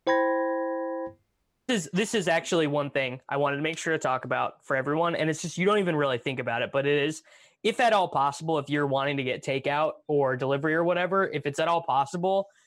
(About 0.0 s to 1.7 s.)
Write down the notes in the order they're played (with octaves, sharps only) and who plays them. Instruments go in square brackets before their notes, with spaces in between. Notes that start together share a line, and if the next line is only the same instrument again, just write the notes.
[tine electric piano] E4 C5 G5 B5 G#6 A#6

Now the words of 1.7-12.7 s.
is this is actually one thing I wanted to make sure to talk about for everyone, and it's just you don't even really think about it, but it is, if at all possible, if you're wanting to get takeout or delivery or whatever, if it's at all possible,